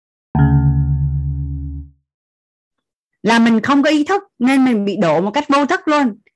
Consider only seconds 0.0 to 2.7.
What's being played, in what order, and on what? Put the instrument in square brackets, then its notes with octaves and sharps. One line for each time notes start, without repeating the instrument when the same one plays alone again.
[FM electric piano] D2 C#3